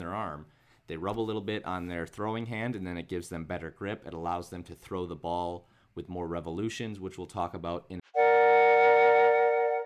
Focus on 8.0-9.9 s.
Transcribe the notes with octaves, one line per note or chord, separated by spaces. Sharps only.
A#4 D5 F#5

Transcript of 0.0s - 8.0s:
their arm. They rub a little bit on their throwing hand, and then it gives them better grip. It allows them to throw the ball with more revolutions, which we'll talk about in